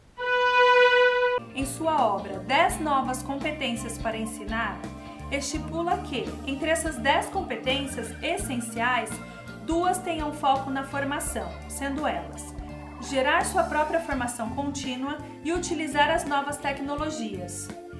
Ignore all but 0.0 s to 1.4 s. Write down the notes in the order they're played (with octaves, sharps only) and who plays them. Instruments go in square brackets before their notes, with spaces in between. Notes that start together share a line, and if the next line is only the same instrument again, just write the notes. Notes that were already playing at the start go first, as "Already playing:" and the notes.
[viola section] B4